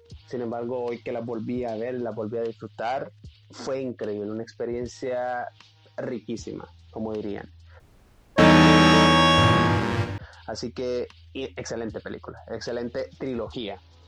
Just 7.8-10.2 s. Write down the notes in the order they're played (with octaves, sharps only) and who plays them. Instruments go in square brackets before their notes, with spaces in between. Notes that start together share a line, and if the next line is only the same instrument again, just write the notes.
[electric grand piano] E2 D#4 [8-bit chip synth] G3 A4 D#5 [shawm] C#5
[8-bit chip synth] G2 A#2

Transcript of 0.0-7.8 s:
Sin embargo, hoy que las volví a ver, las volví a disfrutar, fue increíble, una experiencia riquísima, como dirían.